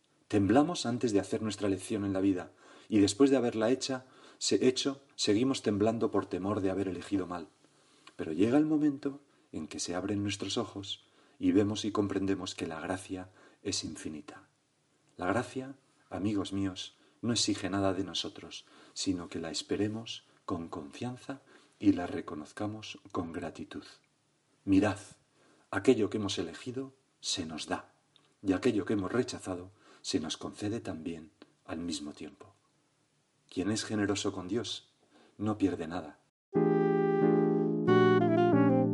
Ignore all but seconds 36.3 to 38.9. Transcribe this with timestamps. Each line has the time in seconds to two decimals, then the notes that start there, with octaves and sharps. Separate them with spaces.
36.54 E3 A3 D4 F4 G4 G#4
37.21 E3 A3 D4 F4 G#4
37.87 A#2 F3 A3 D4 F#4 G4
38.21 F4
38.28 E4
38.37 F4
38.53 A#2 F3 A3 C#4 D4 G4
38.69 C4